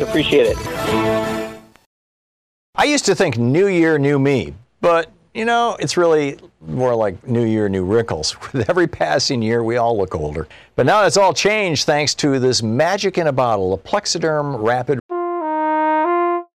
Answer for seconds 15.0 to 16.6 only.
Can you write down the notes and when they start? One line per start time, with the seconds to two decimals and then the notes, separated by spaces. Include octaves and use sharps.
15.11 F4
15.41 D#4
16.05 F4